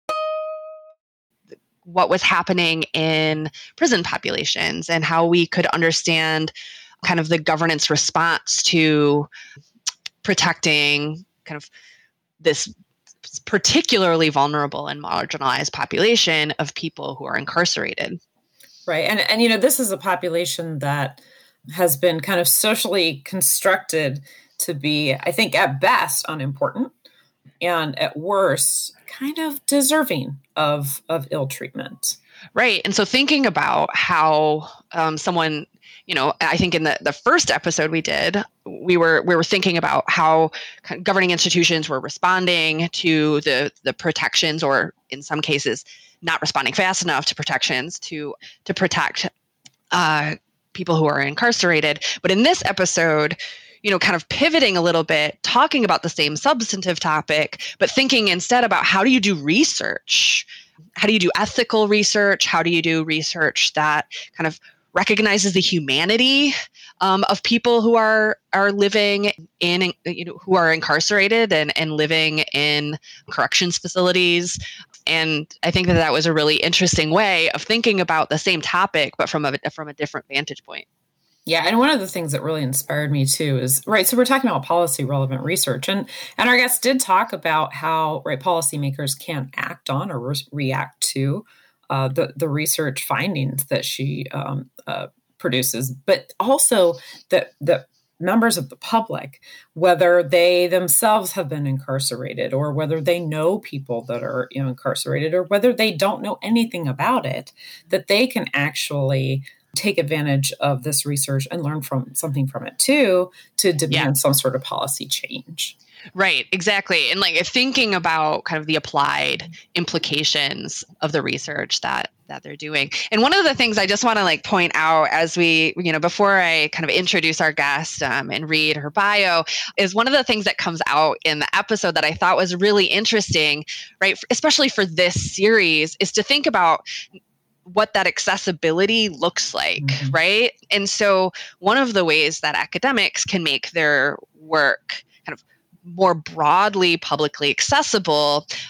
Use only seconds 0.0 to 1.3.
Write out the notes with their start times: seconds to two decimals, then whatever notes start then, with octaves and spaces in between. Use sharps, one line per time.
0.09 D#5